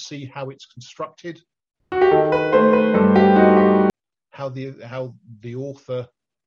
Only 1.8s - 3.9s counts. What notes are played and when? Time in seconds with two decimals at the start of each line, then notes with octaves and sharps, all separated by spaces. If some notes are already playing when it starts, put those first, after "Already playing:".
1.92 F#4
2.01 G4
2.11 D#3 A4
2.32 B4
2.53 A3 C5
2.73 B4
2.94 G2 A4
3.16 G4
3.36 D#4 F#4
3.57 G4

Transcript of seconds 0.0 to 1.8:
see how it's constructed,